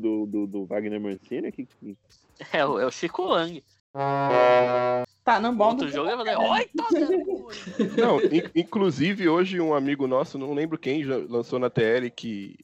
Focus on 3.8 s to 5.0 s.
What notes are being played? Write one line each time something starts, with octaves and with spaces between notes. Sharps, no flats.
C#3
B2
B2